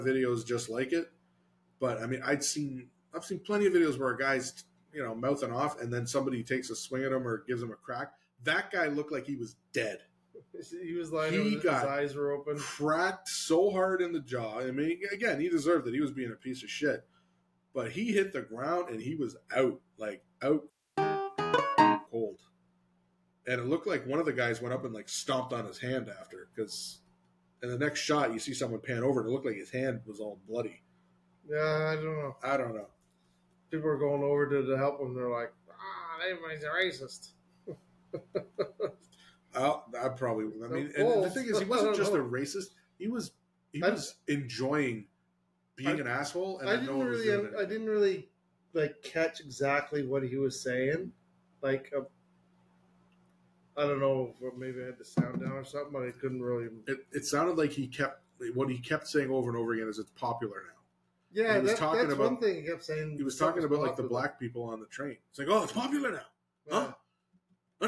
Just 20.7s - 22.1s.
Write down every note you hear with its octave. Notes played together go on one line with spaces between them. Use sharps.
D#3 G#3 G4
E2 G#4
B4
C#5
B2 G#3 D#4 A#5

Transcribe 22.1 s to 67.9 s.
cold. And it looked like one of the guys went up and like stomped on his hand after because in the next shot you see someone pan over and it looked like his hand was all bloody. Yeah, I don't know. I don't know. People were going over to, to help him. They're like, everybody's a racist. I'll, I probably. I mean, and the thing is, he wasn't just a racist. He was he I- was enjoying being I- an asshole, and I didn't was really, doing. I didn't really like catch exactly what he was saying. Like, uh, I don't know, if maybe I had the sound down or something, but I couldn't really. It, it sounded like he kept what he kept saying over and over again is it's popular now. Yeah, He was that, talking that's about- one thing he kept saying. He was talking about like the black people on the train. It's like, oh, it's popular now. Huh? Yeah. Why